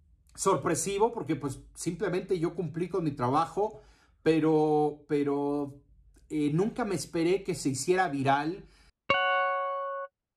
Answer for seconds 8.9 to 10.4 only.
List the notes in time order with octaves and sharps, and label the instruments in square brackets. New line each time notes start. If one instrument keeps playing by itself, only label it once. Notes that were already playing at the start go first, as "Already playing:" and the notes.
[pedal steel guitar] C#5 F#5